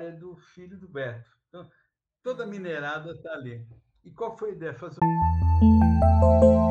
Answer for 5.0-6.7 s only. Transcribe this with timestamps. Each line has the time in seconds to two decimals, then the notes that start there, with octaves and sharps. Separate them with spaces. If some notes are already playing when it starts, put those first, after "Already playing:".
5.02 E3 A5
5.22 E2
5.42 E2
5.62 A3
5.81 E3 G5
6.02 E2 E5
6.22 E2 C5
6.42 A3 C5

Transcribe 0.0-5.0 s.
é do filho do Beto. Então, toda minerada está ali. E qual foi a ideia? Fazer